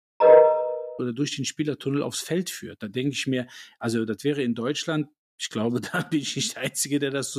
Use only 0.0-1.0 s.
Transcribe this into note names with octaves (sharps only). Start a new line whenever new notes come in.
A#4 B4 D#5 A#5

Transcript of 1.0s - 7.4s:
oder durch den Spielertunnel aufs Feld führt. Da denke ich mir, also das wäre in Deutschland, ich glaube, da bin ich nicht der Einzige, der das so